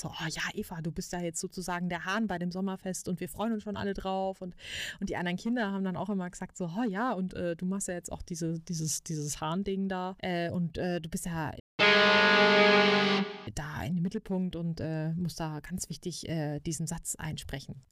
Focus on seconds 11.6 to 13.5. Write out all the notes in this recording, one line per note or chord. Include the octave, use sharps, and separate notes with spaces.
G3 G#3 A4